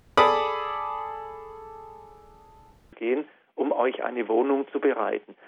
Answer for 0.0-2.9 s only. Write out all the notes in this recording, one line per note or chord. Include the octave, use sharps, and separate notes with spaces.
G#4 A4 D5 B5 D6 D#6